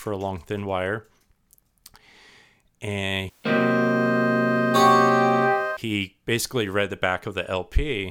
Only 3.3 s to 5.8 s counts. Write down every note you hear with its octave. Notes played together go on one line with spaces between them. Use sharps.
C3 F#3 A#3 C5 D#5
C#4 G4 C#5 F#5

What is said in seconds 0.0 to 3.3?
for a long thin wire." And